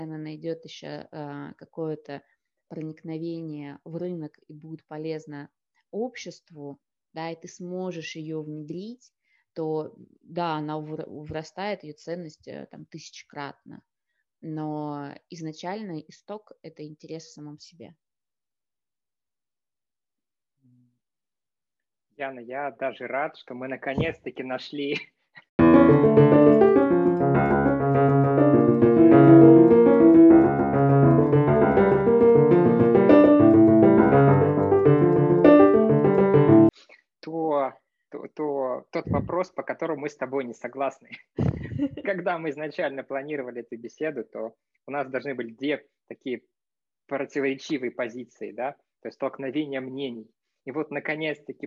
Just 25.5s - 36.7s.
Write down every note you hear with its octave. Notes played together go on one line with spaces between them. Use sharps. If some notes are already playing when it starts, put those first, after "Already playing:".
E2
C#4
D3
A3
D3
D4
A3
G4
C#4
F3
F3
C#3
C#2
C#2
C#4
C#3
C#3
C#3
C#3
D4
A#2
A#2
A#2
E3
C#3
E3
A#3
F3
A#3
C#4
E3
E3
C#2
C#2
C#2
C#3
C#3
E2
D3
D3
D2
C#2
G3
G3
A#3
A#3
D3
F3
A#2
A#2
G3
D4
D4
A2
A2
A2
G3
C#2
C#3
G2
D3
G2
G4
D3
F3
D3
F3
D4
G4
A3
D3
G3
G3
D3
A2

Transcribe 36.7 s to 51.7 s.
то, то, то, тот вопрос, по которому мы с тобой не согласны. Когда мы изначально планировали эту беседу, то у нас должны быть две такие противоречивые позиции, да, то есть столкновение мнений. И вот наконец-таки